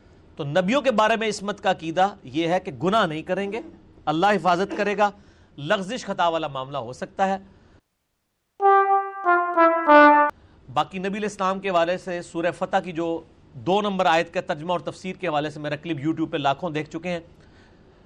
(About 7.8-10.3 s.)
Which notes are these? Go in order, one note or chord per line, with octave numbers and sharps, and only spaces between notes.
G4
F4
E4
D4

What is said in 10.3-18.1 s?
باقی نبی الاسلام کے حوالے سے سورہ فتح کی جو دو نمبر آیت کا ترجمہ اور تفسیر کے حوالے سے میرا کلپ یوٹیوب پہ لاکھوں دیکھ چکے ہیں۔